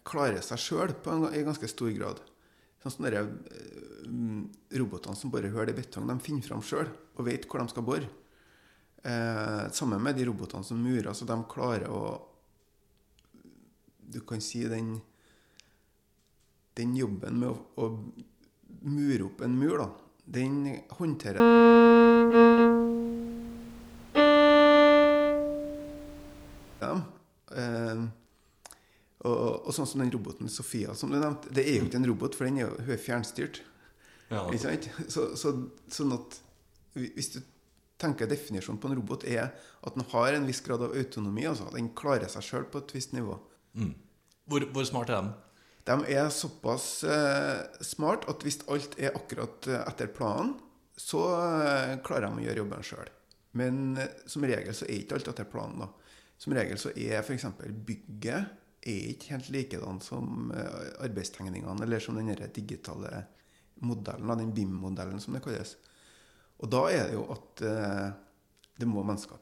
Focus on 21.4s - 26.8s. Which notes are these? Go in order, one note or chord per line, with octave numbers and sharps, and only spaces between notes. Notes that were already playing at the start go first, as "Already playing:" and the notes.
Already playing: A#3
A#3
D4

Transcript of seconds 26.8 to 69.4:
dem. Eh, og, og sånn som den roboten Sofia som du nevnte, det er jo ikke en robot, for den er hun er fjernstyrt. Ja, Ikke sant? Så, så, sånn at hvis du tenker definisjonen på en robot er at den har en viss grad av autonomi, altså den klarer seg sjøl på et visst nivå. mm. Hvor, hvor smart er de? De er såpass eh, smart at hvis alt er akkurat eh, etter planen, så eh, klarer de å gjøre jobben sjøl. Men eh, som regel så er ikke alt etter planen. da. Som regel så er f.eks. bygget er ikke helt likedan som arbeidstegningene, eller som den digitale modellen, den BIM-modellen som det kalles. Og da er det jo at det må mennesker